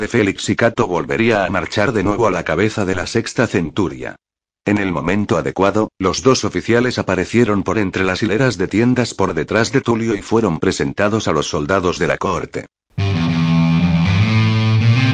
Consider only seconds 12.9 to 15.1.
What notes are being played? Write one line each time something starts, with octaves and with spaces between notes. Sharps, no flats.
G2
E2
E2
F2
E2
G2
A2
A#2
C3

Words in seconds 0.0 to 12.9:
de Félix y Cato volvería a marchar de nuevo a la cabeza de la sexta centuria. En el momento adecuado, los dos oficiales aparecieron por entre las hileras de tiendas por detrás de Tulio y fueron presentados a los soldados de la corte.